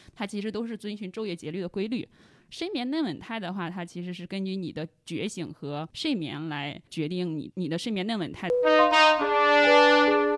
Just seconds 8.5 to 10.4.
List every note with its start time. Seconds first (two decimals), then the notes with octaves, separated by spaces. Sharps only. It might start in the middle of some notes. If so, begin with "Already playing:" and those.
Already playing: B4
8.63 D#4
8.79 F5 C6
8.92 D#4
9.21 D4 G#4
9.64 B4 D5 G#5
10.07 G#4